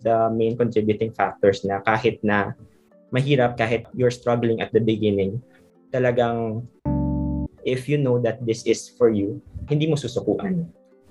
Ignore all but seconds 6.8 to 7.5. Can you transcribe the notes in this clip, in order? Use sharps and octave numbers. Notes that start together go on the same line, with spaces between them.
C#2 C#3 F#3 B3 D4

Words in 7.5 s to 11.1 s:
if you know that this is for you, hindi mo susukuan